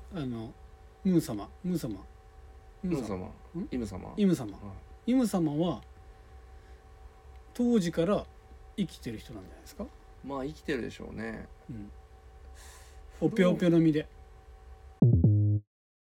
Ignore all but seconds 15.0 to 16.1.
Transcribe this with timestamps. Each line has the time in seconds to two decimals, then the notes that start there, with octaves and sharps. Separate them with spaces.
15.02 A#2
15.13 E2
15.24 G#2